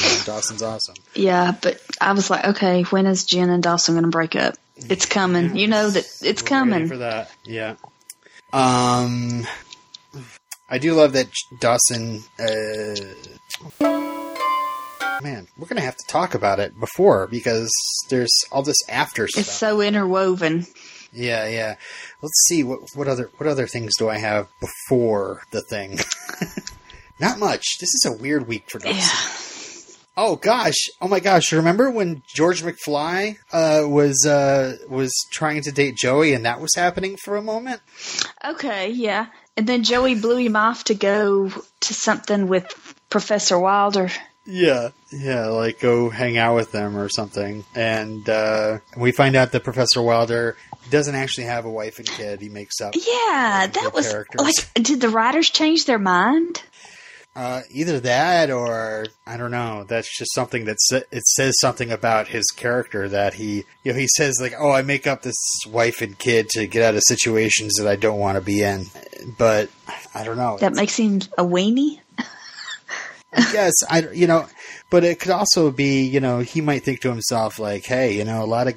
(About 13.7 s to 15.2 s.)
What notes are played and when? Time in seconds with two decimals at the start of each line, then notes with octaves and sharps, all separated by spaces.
13.81 D4 E4 C#5 E5
14.36 D5 C6
15.00 C#4 G4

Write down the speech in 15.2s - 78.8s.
man, we're gonna have to talk about it before because there's all this after stuff. It's so interwoven. yeah, yeah. Let's see what what other what other things do I have before the thing. Not much. This is a weird week for Dawson. Yeah. Oh gosh! Oh my gosh! Remember when George McFly uh, was uh, was trying to date Joey, and that was happening for a moment? Okay, yeah. And then Joey blew him off to go to something with Professor Wilder. Yeah, yeah, like go hang out with them or something. And uh, we find out that Professor Wilder doesn't actually have a wife and kid. He makes up Yeah, that was characters. like. Did the writers change their mind? Uh, either that or I don't know. That's just something that sa- it says something about his character that he, you know, he says like, "Oh, I make up this wife and kid to get out of situations that I don't want to be in." But I don't know. That makes him a weenie. Yes, I you know, but it could also be you know he might think to himself like, hey, you know, a lot of